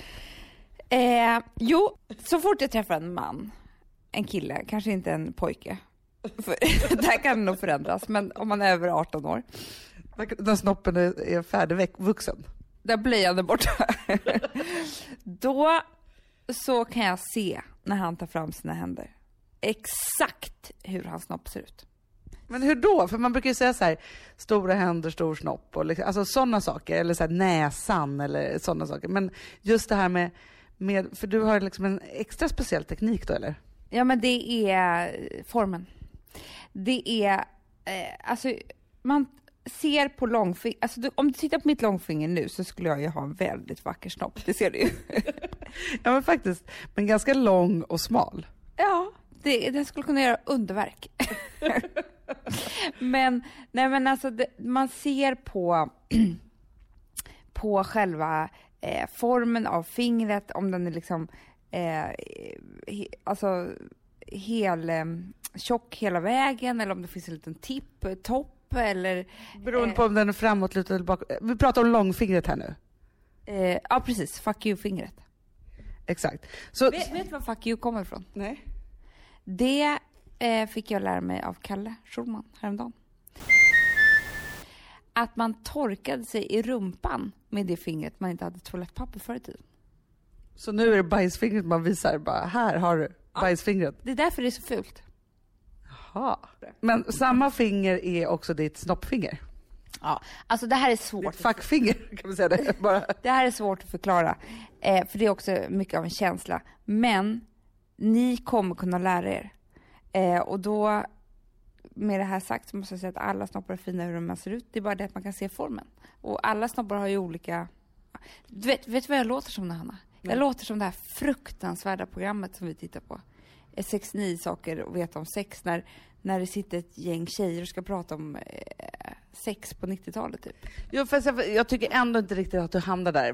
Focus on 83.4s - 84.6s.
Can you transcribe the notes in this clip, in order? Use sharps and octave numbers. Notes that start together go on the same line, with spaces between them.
C7
A#6
A6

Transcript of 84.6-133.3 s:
Att man torkade sig i rumpan med det fingret man inte hade toalettpapper förr i tiden. Så nu är det bajsfingret man visar bara, här har du bajsfingret. Det är därför det är så fult. Jaha. Men samma finger är också ditt snoppfinger? Ja, alltså det här är svårt. Ditt fackfinger kan man säga det bara. Det här är svårt att förklara, eh, för det är också mycket av en känsla. Men ni kommer kunna lära er. Eh, och då, med det här sagt, så måste jag säga att alla snoppar är fina hur de ser ut. Det är bara det att man kan se formen. Och alla snoppar har ju olika... Du vet, vet du vad jag låter som, Hanna? Jag Nej. låter som det här fruktansvärda programmet som vi tittar på. Eh, 69 saker att veta om sex. När, när det sitter ett gäng tjejer och ska prata om eh, sex på 90-talet typ. Jo, fast jag, jag tycker ändå inte riktigt att du hamnar där.